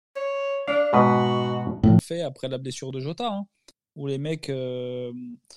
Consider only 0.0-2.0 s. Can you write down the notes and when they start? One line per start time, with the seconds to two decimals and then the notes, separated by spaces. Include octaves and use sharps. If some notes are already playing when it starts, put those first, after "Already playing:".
0.16 C#5
0.68 D4 F5
0.93 G#2 B2 F#4 B4
1.83 A2 F3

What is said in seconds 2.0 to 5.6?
fait après la blessure de Jota, hein, où les mecs, euh,